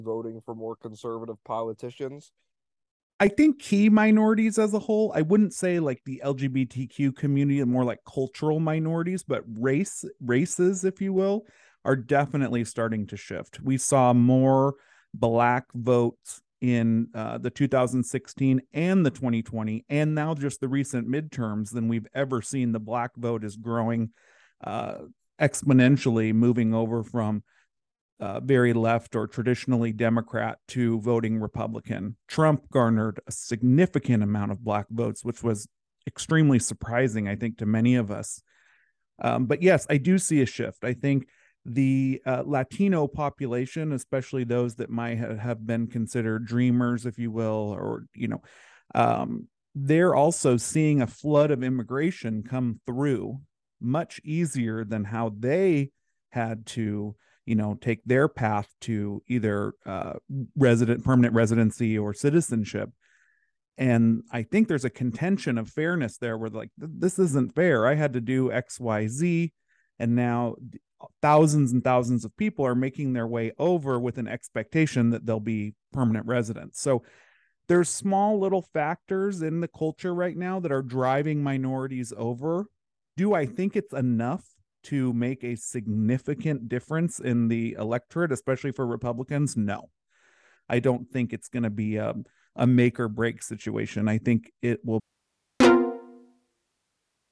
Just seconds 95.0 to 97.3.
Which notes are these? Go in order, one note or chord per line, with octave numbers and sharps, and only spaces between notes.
B3 C4 F4 A#4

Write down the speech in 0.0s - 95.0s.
voting for more conservative politicians? I think key minorities as a whole, I wouldn't say like the LGBTQ community more like cultural minorities, but race races, if you will, are definitely starting to shift. We saw more black votes in uh, the 2016 and the 2020, and now just the recent midterms than we've ever seen. The black vote is growing uh, exponentially, moving over from uh, very left or traditionally Democrat to voting Republican. Trump garnered a significant amount of black votes, which was extremely surprising, I think, to many of us. Um, but yes, I do see a shift. I think the uh, Latino population, especially those that might have been considered dreamers, if you will, or, you know, um, they're also seeing a flood of immigration come through much easier than how they had to, you know, take their path to either uh, resident, permanent residency or citizenship. And I think there's a contention of fairness there where, like, this isn't fair. I had to do X, Y, Z and now thousands and thousands of people are making their way over with an expectation that they'll be permanent residents. So there's small little factors in the culture right now that are driving minorities over. Do I think it's enough to make a significant difference in the electorate, especially for Republicans? No. I don't think it's going to be a, a make or break situation. I think it will